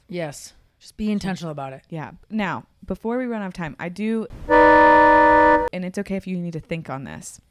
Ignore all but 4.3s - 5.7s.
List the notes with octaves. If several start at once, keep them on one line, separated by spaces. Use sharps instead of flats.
D#4 B4 D5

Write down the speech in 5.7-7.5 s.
and it's okay if you need to think on this.